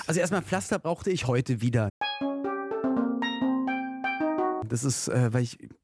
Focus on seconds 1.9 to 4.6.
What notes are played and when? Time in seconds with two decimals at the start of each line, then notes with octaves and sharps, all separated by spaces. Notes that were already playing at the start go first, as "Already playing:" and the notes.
2.01 G#5
2.21 C#4
2.44 G4
2.71 A4
2.84 C4
2.97 A#3
3.22 A#5
3.41 C4
3.67 G5
4.04 G5
4.20 D#4
4.38 F#4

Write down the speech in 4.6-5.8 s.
Das ist, äh, weil ich